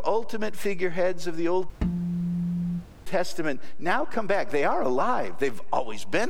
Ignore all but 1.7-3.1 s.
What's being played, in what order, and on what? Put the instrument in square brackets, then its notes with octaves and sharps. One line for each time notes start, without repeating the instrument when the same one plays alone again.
[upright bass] F3